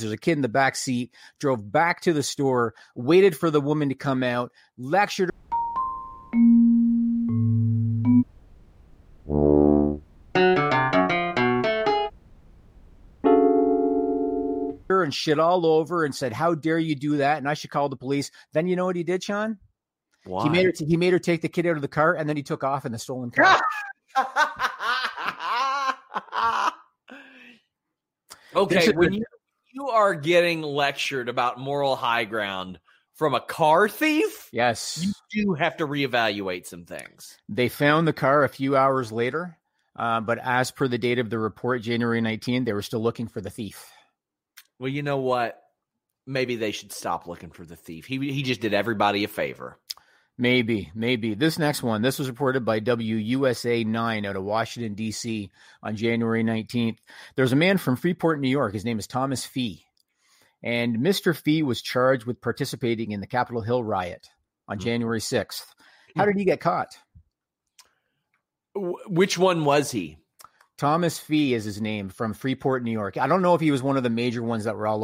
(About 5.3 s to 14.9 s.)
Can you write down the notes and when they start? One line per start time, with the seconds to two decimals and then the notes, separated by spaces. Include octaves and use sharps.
5.52 A#5
5.76 C6
6.33 A#3
7.29 A2
8.05 B3
9.28 D2
10.35 F#3
10.56 D3
10.71 C3
10.93 F#2
11.09 F3
11.37 B2
11.64 A3
11.86 G#4
13.24 C#4 D4 F#4 G#4 A4 F5